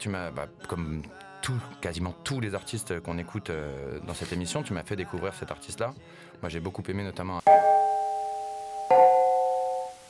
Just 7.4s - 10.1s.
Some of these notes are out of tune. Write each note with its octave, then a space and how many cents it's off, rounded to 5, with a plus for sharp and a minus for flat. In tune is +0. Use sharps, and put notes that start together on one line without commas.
G#4 +45 D#5 -10 G5 +5
C5 +0 F#5 +0 A5 +0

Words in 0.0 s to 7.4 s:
tu m'as, bah, comme tout, quasiment tous les artistes qu'on écoute euh, dans cette émission, tu m'as fait découvrir cet artiste-là. Moi j'ai beaucoup aimé notamment